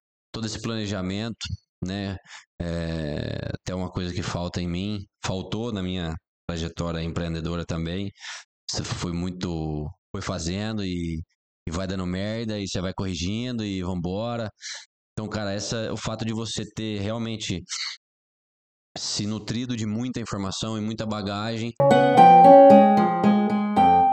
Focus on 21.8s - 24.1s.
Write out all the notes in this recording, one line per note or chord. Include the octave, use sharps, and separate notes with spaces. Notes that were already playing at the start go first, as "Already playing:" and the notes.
Already playing: C#3
B3 F#5
F3 G5
C#4
G#3
F3
G#3
G#3
F2 G5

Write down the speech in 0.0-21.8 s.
todo esse planejamento, né? É, até uma coisa que falta em mim, faltou na minha trajetória empreendedora também. Você foi muito, foi fazendo e, e vai dando merda e você vai corrigindo e vambora. Então, cara, essa, o fato de você ter realmente se nutrido de muita informação e muita bagagem